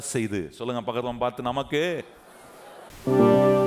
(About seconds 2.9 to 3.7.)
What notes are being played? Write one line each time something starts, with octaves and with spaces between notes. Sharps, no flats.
C3 G3 D4 G4 D5
A#2
C3